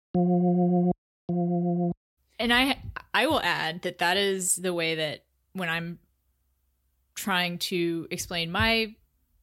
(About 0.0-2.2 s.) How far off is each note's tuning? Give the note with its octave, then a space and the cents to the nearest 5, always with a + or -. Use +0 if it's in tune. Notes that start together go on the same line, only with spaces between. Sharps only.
F3 +30
F3 +0